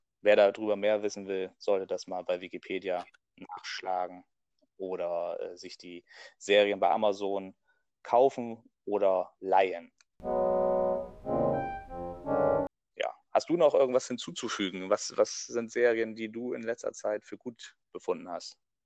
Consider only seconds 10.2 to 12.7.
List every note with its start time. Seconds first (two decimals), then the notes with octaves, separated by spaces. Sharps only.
10.22 F#3 G#3 B3
11.24 E2 A#2 C#3 G#3 C4
11.53 G5
11.89 F2 C4
12.25 G2 D3 D#3 G#3 C#4 D4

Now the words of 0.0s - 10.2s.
wer darüber mehr wissen will, sollte das mal bei Wikipedia nachschlagen oder äh, sich die Serien bei Amazon kaufen oder leihen.